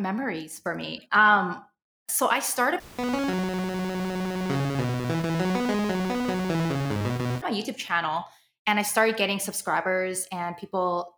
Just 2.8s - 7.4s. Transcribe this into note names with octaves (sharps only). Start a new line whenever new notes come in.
B3
C#4
F#3
C#3
B2
E3
E3
F#3
B3
G#3
F#3
B3
F#3
E3
C#3
G#2
B2
B2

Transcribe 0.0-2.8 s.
memories for me. Um, so I started